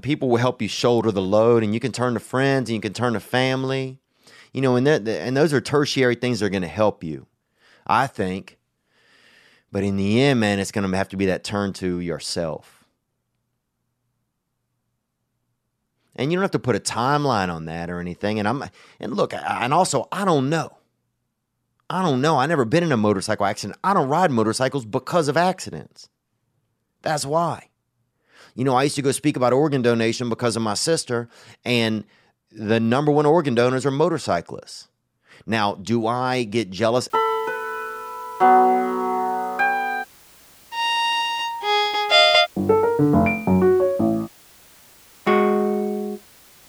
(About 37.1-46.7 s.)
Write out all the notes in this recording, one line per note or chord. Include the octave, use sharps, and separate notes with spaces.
A4 B5
B4
F#3 B3
G5
A#5
G#4
D#5 F5
G1
A4
A#4
D3
F1
D7
F#2
F#4
C#5
A1
G#3 F#4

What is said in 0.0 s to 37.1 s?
people will help you shoulder the load, and you can turn to friends, and you can turn to family. You know, and that, and those are tertiary things that are going to help you, I think. But in the end, man, it's going to have to be that turn to yourself. And you don't have to put a timeline on that or anything. And I'm and look, and also I don't know. I don't know. I never been in a motorcycle accident. I don't ride motorcycles because of accidents. That's why. You know, I used to go speak about organ donation because of my sister, and the number one organ donors are motorcyclists. Now, do I get jealous